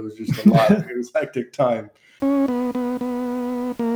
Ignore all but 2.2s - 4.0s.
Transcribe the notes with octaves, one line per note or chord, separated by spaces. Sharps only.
C#4
B3
B3
B3
A#3